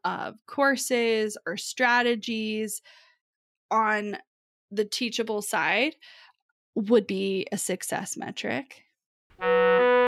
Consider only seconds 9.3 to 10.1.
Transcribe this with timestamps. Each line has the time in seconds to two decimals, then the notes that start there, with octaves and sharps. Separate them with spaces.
9.41 F#3 B4
9.77 B3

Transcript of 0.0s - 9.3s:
of courses or strategies on the teachable side would be a success metric.